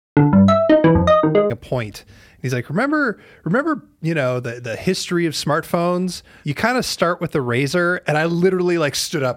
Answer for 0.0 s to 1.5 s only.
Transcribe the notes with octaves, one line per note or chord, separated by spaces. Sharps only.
D3
G2
E5
D#4
E3
F2
D#5
D#3
G#3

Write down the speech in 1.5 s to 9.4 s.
a point. He's like, "Remember, remember, you know, the the history of smartphones. You kind of start with the RAZR." And I literally like stood up.